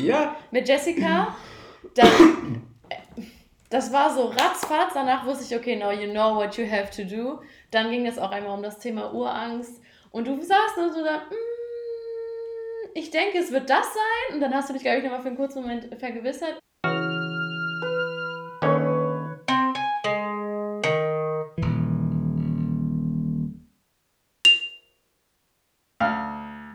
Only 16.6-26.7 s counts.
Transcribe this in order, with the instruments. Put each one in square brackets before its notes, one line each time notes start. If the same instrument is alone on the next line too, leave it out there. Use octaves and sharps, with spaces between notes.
[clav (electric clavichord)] C#3 F#4 [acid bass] E3 [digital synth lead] F6
[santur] B4
[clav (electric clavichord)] D#2 D3 C#4 [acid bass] D#3 [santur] B4 C#5
[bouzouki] C4
G#5
G#3
D#3
[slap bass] D#1 E3
[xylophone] F7
[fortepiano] D2 F5 F6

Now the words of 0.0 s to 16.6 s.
ja. mit Jessica? Dann, das war so ratzfatz, danach wusste ich, okay, now you know what you have to do. Dann ging es auch einmal um das Thema Urangst und du saßt und so da, mm, ich denke, es wird das sein. Und dann hast du dich, glaube ich, nochmal für einen kurzen Moment vergewissert.